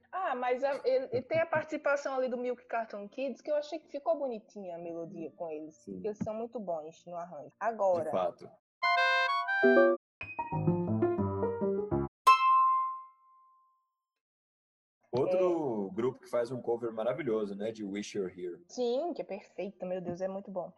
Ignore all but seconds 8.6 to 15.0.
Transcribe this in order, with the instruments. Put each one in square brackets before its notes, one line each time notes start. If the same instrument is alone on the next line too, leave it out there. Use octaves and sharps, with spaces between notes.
[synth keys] F5 B5 F#6 [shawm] C6
[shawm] C5
C#6
G5
[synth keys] B3 G4 E5
F4 C#5 D6
[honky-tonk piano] D#7
A#5
G#1
F3
A2
F4
G2
A#4
G3
G#4
C#2
[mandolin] C6 E6